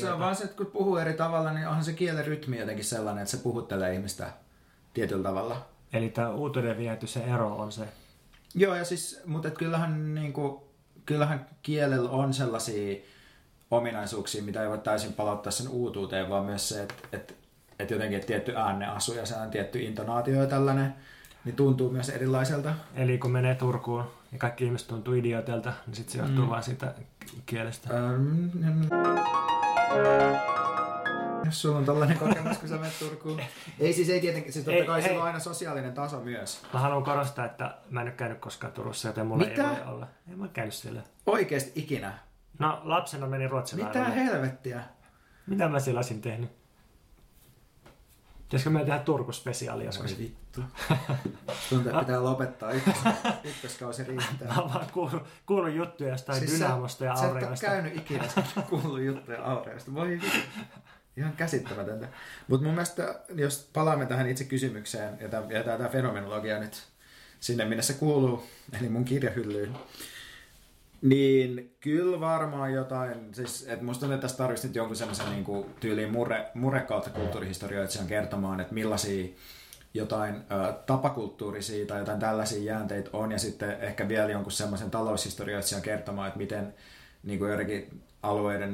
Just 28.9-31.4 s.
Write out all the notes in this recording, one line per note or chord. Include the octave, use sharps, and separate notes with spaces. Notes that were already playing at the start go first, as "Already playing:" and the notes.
Already playing: F2 C#3 G#3 F4 F6
D#6
G#5
A#5
C#6
A#5
G#5
F5
C#3 G#3 C#4 C#5
D#5
F5
G#5
C#6
D#6
C#6
D#6
C#2 C#3 F3 A#3 G#6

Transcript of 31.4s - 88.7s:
jos sulla on tällainen kokemus, kun sä menet Turkuun. Ei siis ei tietenkin, siis totta Ei, kai sillä on aina sosiaalinen taso myös. Mä haluan korostaa, että mä en ole käynyt koskaan Turussa, joten mulla Mitä? ei voi olla. En mä käynyt siellä. Oikeesti ikinä. No, lapsena menin Ruotsin Mitä helvettiä? Mitä mä siellä olisin tehnyt? Pitäisikö meidän tehdä Turku-spesiaali joskus? Oi vittu. Tuntuu, että pitää lopettaa. Ykkös, ykköskausi riittää. Mä oon vaan kuullut, kuullut juttuja jostain siis Dynamosta ja sä, sä et ole käynyt ikinä, kuullut juttuja Aureosta. Voi. Ihan käsittämätöntä. Mutta mun mielestä, jos palaamme tähän itse kysymykseen, ja tämä, ja tämä fenomenologia nyt sinne, minne se kuuluu, eli mun kirjahyllyyn, niin kyllä varmaan jotain, siis että musta tuntuu, että tässä tarvitsisi jonkun semmoisen niin kuin, tyyliin murre, murre kautta kulttuurihistorioitsijan kertomaan, että millaisia jotain ö, tapakulttuurisia tai jotain tällaisia jäänteitä on, ja sitten ehkä vielä jonkun semmoisen taloushistorioitsijan kertomaan, että miten niin kuin joidenkin alueiden